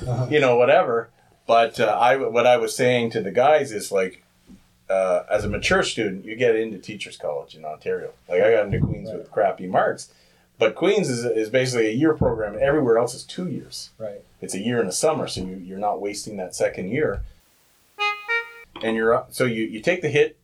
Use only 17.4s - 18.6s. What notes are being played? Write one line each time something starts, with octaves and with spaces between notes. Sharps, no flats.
G#4
A#4